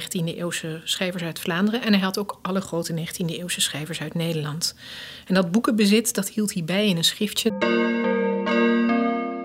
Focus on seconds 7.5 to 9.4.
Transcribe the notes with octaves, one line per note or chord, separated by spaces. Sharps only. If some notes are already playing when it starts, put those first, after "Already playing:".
Already playing: G3
A#3 F4 A#4 D5
G3
A#3 F4 A#4 D5
C4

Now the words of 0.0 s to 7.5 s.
19e-eeuwse schrijvers uit Vlaanderen. En hij had ook alle grote 19e-eeuwse schrijvers uit Nederland. En dat boekenbezit, dat hield hij bij in een schriftje...